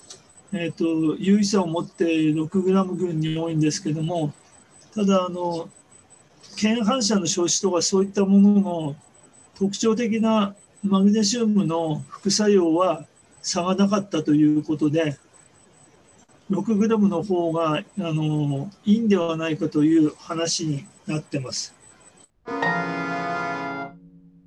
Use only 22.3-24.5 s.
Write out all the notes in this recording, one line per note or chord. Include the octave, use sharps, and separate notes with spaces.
B3 C#4 F4 A#4
A2 C#3 E3 F3 F5 A#5